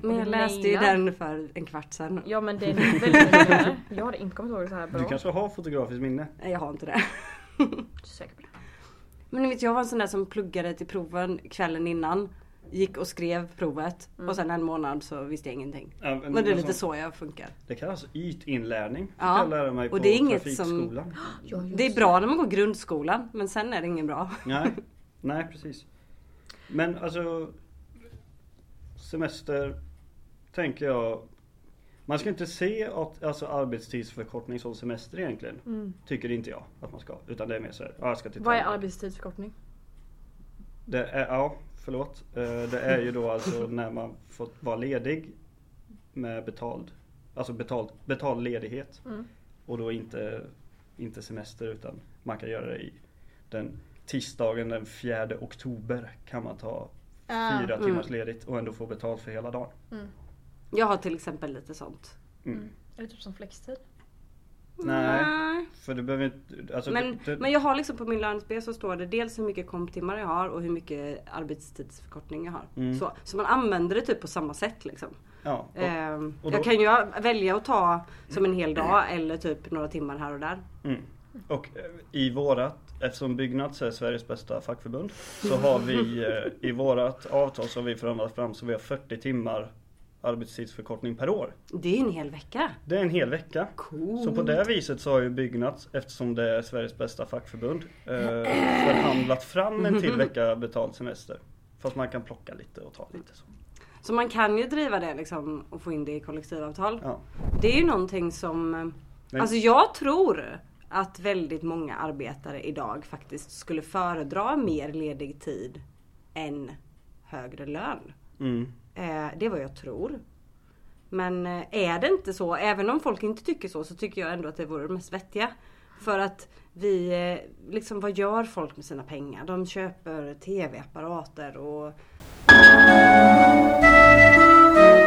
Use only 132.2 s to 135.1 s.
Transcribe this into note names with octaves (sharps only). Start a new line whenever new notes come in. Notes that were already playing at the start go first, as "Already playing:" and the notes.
A2 C#4 G#6
G#3 F#5
D4
G#1 D4 E5
E4 E6
F#3 A3 D#5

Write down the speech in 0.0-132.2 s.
Men du jag läste ju den för en kvart sedan. Ja men den är väldigt imponerande. Jag hade inte kommit ihåg det så här bra. Du kanske har fotografiskt minne? Nej jag har inte det. Säker på det. Men ni vet jag var en sån där som pluggade till proven kvällen innan. Gick och skrev provet och sen en månad så visste jag ingenting. Ja, Men det är lite alltså, så jag funkar. Det kallas ytinlärning. Fick Ja, jag lära mig och på det är inget trafikskolan. Ja, Det är bra när man går grundskolan men sen är det ingen bra. Nej, nej precis. Men alltså Semester tänker jag Man ska inte se att, alltså arbetstidsförkortning som semester egentligen. Mm. Tycker inte jag att man ska. Utan det är mer såhär, ja, jag ska till Vad är arbetstidsförkortning? Det är, ja, förlåt. Eh, Det är ju då alltså när man fått vara ledig med betald, alltså betald, betald ledighet. Mm. Och då inte, inte semester utan man kan göra det i den tisdagen den 4 oktober kan man ta Ah. fyra Mm. timmars ledigt och ändå få betalt för hela dagen. Mm. Jag har till exempel lite sånt. Mm. Är det typ som flextid? Nej, för du behöver inte, alltså Men, du, du, men jag har liksom på min lönespe så står det dels hur mycket komptimmar jag har och hur mycket arbetstidsförkortning jag har. Mm. Så, så man använder det typ på samma sätt liksom. ja, och, Ehm, och då- jag kan ju välja att ta som en hel dag eller typ några timmar här och där. Mm. Och eh, i vårat, eftersom Byggnads är Sveriges bästa fackförbund Så har vi eh, i vårat avtal som vi förhandlat fram så vi har 40 timmar arbetstidsförkortning per år. Det är en hel vecka. Det är en hel vecka. Cool. Så på det viset så har ju Byggnads, eftersom det är Sveriges bästa fackförbund, eh, förhandlat fram en till vecka betald semester. Fast man kan plocka lite och ta lite så. Så man kan ju driva det liksom och få in det i kollektivavtal. Ja. Det är ju någonting som... eh, Men- Alltså jag tror att väldigt många arbetare idag faktiskt skulle föredra mer ledig tid än högre lön. Mm. Eh, det är vad jag tror. Men eh, är det inte så, även om folk inte tycker så, så tycker jag ändå att det vore det mest vettiga. För att vi, eh, liksom vad gör folk med sina pengar? De köper tv-apparater och